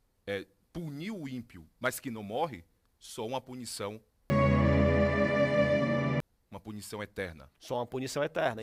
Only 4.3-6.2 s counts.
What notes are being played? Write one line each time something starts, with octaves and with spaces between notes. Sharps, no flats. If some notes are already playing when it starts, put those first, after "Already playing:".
Already playing: E2 C#3 E3 G#3 C#5
D5
D#2 C#3 E3 G3